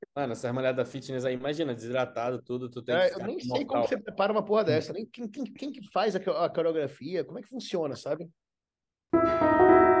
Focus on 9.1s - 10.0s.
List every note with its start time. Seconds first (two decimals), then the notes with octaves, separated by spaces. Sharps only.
9.13 E4
9.41 D#4
9.59 F#4
9.69 E4